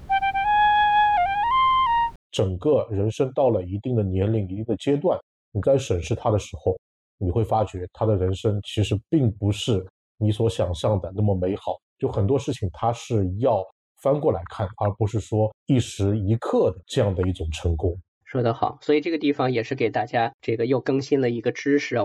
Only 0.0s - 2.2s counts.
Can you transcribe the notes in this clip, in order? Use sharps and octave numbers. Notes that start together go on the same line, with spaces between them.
G5
G5
G5
G#5
F5
G5
G#5
A#5
C6
A#5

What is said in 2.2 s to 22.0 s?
整个人生到了一定的年龄、一定的阶段。你在审视他的时候，你会发觉他的人生其实并不是你所想象的那么美好。就很多事情，他是要翻过来看，而不是说一时一刻的这样的一种成功。说得好，所以这个地方也是给大家这个又更新了一个知识啊。